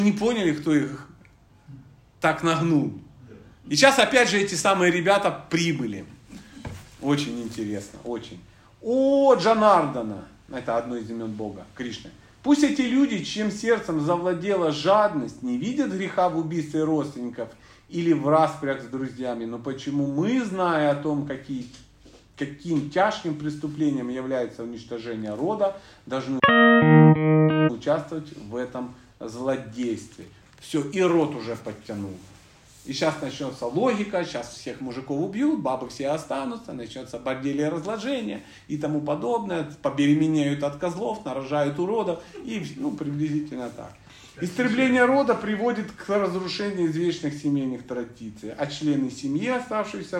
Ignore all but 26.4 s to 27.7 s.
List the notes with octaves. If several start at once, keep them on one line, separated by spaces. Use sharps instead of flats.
C#5
A#3 D#5
D#3
D#3
D#4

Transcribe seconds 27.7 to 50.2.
участвовать в этом злодействе? Все, и род уже подтянул. И сейчас начнется логика, сейчас всех мужиков убьют, бабы все останутся, начнется борделие разложение и тому подобное, побеременеют от козлов, нарожают уродов и ну, приблизительно так. Истребление рода приводит к разрушению извечных семейных традиций, а члены семьи, оставшиеся